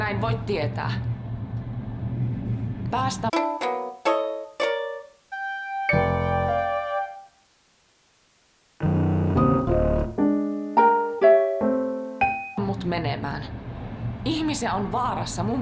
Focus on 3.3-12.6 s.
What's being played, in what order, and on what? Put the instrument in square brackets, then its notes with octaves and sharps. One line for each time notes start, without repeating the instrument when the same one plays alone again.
[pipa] D4 E4
F#3 A#3 B3
E4 A4 C#5 D#5
A#4 C#5 D5
[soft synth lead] G5
[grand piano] F1 C#7 [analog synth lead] D5
[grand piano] F5
[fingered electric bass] F#2 D#3
[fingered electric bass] A1 C#3 [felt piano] D#2 C4 D#6
[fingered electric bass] D1 [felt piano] F4 C5 D#5
[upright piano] G#3 D4
[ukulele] A#4 G5 A#5
G4 C#5 E5
[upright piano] A3 C4
[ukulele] G5 [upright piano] D#7